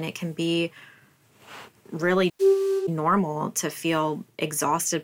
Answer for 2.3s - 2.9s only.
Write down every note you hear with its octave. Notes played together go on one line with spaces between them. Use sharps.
G4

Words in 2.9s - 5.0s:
normal to feel exhausted